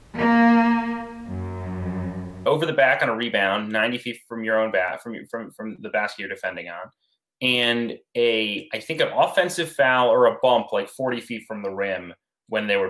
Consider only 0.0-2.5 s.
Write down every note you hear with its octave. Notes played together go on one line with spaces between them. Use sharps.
A#3
F#2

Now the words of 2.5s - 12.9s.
over the back on a rebound, 90 feet from your own bat, from from from the basket you're defending on, and a I think an offensive foul or a bump like 40 feet from the rim when they were